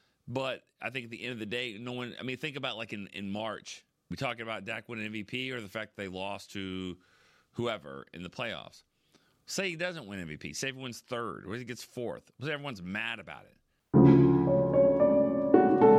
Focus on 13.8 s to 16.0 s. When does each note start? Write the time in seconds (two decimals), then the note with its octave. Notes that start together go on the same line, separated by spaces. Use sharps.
13.94 D2 C#3 F3
14.47 C#5
14.73 C#5
15.00 D5
15.54 F#4
15.81 A4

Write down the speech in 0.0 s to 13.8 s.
But I think at the end of the day, no one. I mean, think about like in in March, we talking about Dak winning MVP or the fact they lost to whoever in the playoffs. Say he doesn't win MVP. Say he wins third, or he gets fourth. Say everyone's mad about it,